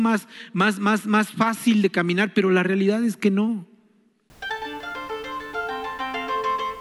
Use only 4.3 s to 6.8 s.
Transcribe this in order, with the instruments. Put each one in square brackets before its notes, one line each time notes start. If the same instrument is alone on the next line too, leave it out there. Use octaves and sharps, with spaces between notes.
[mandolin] G5
A4 A5
D4 A5
D4 F5
D4 C5
D4 A4
D4 C5
A4 A5
A4 F5
C4 G5
C4 A5
C4 G5
A4 F5
A3 C5
A3 C5
A3 C5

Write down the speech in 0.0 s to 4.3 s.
más, más, más, más fácil de caminar, pero la realidad es que no.